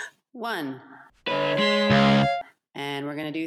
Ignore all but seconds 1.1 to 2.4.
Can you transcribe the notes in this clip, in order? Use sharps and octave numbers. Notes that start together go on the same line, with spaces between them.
D3 B4 C#5
G#3 C6 B6
C#2 F5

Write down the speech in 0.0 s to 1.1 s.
one.